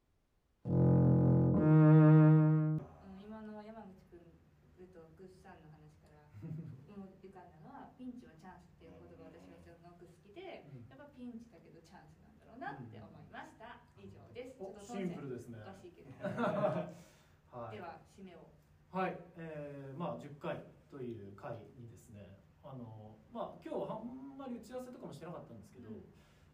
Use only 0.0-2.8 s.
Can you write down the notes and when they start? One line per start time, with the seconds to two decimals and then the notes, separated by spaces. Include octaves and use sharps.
0.68 F1
1.58 D#3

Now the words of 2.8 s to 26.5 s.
うん、今の山口君とグッさんの話からもう浮かんだのはピンチはチャンスっていう言葉私はすごく好きでうん。やっぱピンチだけどチャンスなんだろうなって思いました。以上です。ちょおっとシンプルですね。おかしいけどはい。では締めを。はい、えー、まあ10回という回にですねあのまあ今日あんまり打ち合わせとかもしてなかったんですけど、うん。